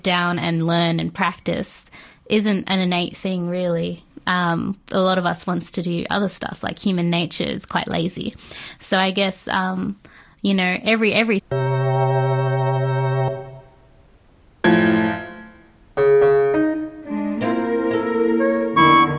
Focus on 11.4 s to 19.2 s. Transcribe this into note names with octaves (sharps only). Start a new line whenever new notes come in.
C3 G4 C#5 E5 G5 A#5
F#1 A2 F3 G#6
C#3
C#3
D#4
G#3 D4
A#3 C4 E4 F4 A#4
E4 A4
C#5
E2 D3 D#3 E4 C#6